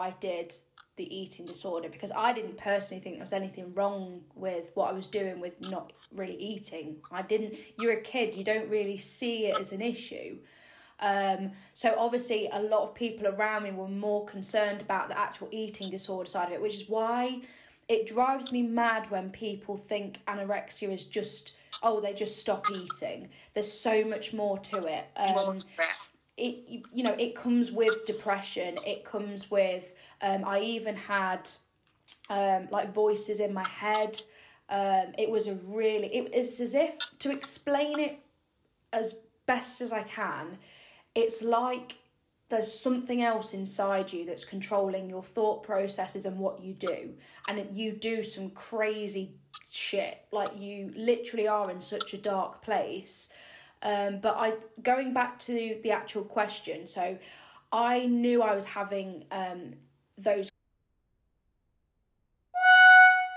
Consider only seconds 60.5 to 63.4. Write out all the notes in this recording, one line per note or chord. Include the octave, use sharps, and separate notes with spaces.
F#5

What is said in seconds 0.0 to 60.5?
I did the eating disorder because I didn't personally think there was anything wrong with what I was doing with not really eating. I didn't, you're a kid, you don't really see it as an issue. Um, so obviously, a lot of people around me were more concerned about the actual eating disorder side of it, which is why it drives me mad when people think anorexia is just oh, they just stop eating. There's so much more to it. Um, it you know it comes with depression. It comes with um, I even had um, like voices in my head. Um, it was a really it is as if to explain it as best as I can. It's like there's something else inside you that's controlling your thought processes and what you do and you do some crazy shit. Like you literally are in such a dark place. Um, but I going back to the actual question, so I knew I was having um, those